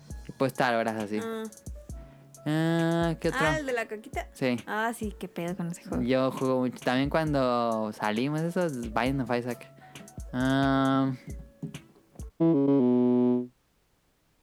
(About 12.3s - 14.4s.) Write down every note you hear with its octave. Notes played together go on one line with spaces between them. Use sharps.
E3
C#3
C#3
B2